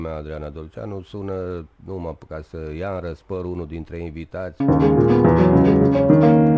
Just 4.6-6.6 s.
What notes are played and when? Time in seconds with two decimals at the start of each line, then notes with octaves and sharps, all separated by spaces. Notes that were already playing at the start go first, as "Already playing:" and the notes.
Already playing: C#3
4.68 D#2
4.82 G#3
4.96 A#2
5.10 B3
5.25 E2
5.38 F#3
5.52 C#2
5.66 G#3
5.81 C#3
5.95 C#4
6.10 D#3
6.23 A#3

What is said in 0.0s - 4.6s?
mea Adriana Dolceanu, sună numai ca să ia în răspăr unul dintre invitați